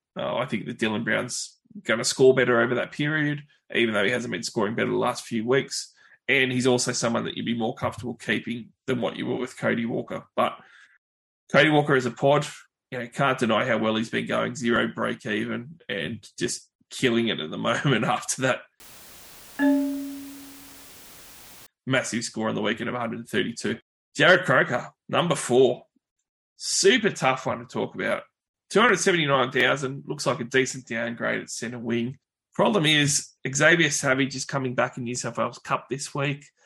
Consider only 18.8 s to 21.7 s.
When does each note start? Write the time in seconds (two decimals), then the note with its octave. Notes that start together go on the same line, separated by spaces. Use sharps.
19.59 C#4 D5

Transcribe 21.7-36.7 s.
massive score on the weekend of 132. Jarrod Croker, number four. Super tough one to talk about. 279,000 looks like a decent downgrade at centre wing. Problem is, Xavier Savage is coming back in New South Wales Cup this week.